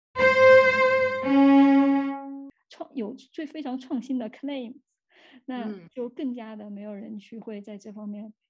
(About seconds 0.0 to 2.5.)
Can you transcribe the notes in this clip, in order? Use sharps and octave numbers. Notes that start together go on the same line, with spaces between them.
C5
C#4